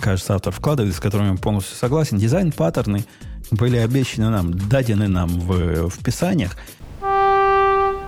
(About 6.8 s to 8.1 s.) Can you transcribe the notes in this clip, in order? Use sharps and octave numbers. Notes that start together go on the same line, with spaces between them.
G4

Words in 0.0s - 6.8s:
кажется, автор вкладывает, с которым я полностью согласен. Дизайн-паттерны были обещаны нам, дадены нам в, в писаниях